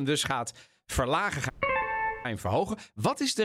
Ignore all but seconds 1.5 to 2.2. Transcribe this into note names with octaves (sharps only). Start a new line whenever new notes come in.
C#5
C5
A5
A4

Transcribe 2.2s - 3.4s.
je hem verhogen. Wat is de